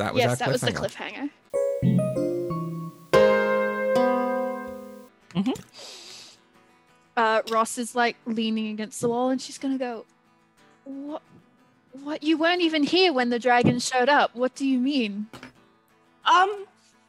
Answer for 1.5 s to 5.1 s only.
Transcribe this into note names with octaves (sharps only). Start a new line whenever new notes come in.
G#4 B4 C#5
C3 F3 F#3 G#3 A3
D#5
D4 F4 C5
E3 C#6
G#3 A#4 C5
B3